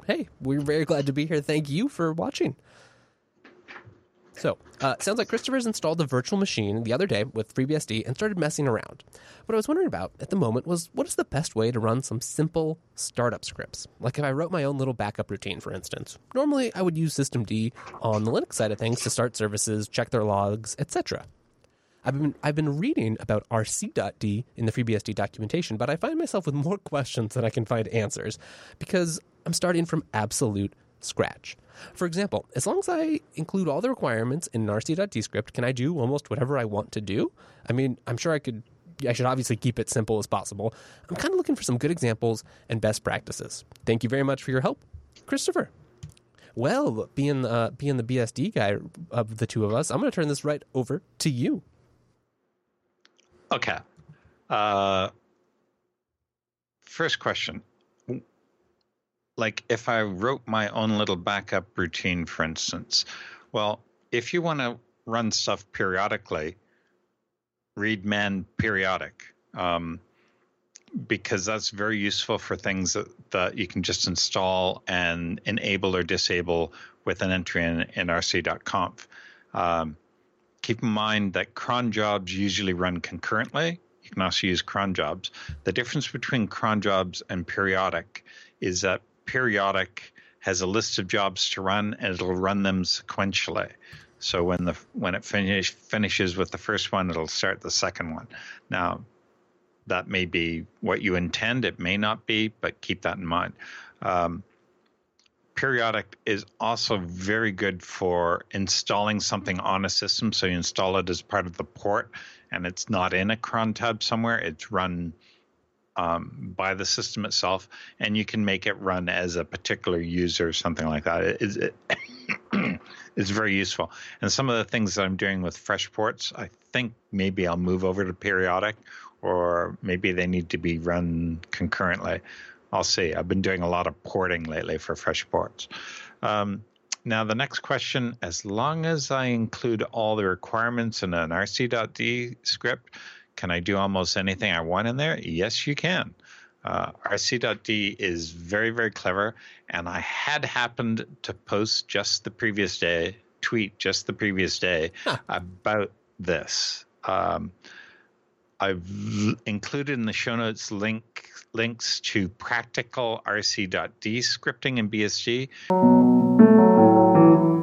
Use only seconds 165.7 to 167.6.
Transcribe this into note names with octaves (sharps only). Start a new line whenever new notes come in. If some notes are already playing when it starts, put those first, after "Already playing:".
Already playing: F#3
B2
F#3
B2
A3
F#3
A2
F#3
E3
E3